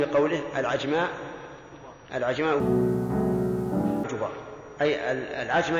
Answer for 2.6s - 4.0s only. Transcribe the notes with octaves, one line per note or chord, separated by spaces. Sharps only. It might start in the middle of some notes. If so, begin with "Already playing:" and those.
Already playing: C#2 B2 F#3 A3
C#2 B2 F#3 A3
A2 E3 G3 D4